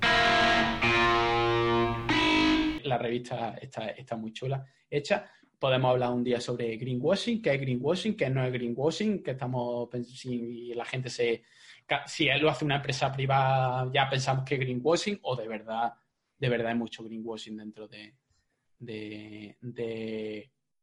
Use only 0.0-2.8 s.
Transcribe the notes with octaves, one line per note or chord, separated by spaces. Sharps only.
A#3 E4
A#2
D#4 B5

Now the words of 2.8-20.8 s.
revista está, está, muy chula hecha. Podemos hablar un día sobre greenwashing, qué es greenwashing, qué no es greenwashing, que estamos si la gente se si él lo hace una empresa privada, ya pensamos que es greenwashing o de verdad, de verdad hay mucho greenwashing dentro de, de,